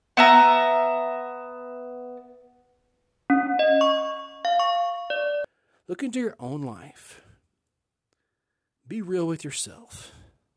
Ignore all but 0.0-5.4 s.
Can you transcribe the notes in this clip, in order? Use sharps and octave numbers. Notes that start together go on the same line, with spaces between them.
B3 E5 A#5
C#4
D#5
C#6
F5
C#6
D5